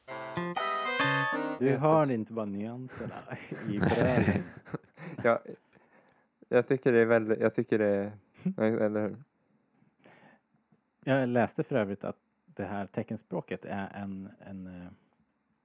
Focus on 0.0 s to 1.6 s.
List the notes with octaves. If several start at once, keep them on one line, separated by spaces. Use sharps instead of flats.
A2 C3
F3
G3 G#3 B3 D#5 E5 F#5
B3 B4 C5
C#3 C#4 C#5 D#5 A5
D#3 C4 D4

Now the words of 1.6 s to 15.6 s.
du hör inte bara nyanserna i brödet. jag, jag tycker det är väldigt, jag tycker det är, eller hur? Jag läste för övrigt att det här teckenspråket är en, en, eh,